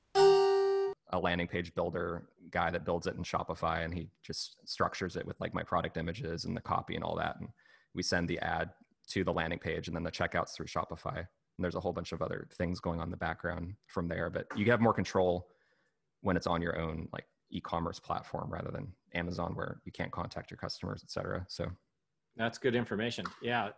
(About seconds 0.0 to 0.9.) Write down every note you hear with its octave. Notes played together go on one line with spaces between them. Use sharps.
G4 F#5 A#5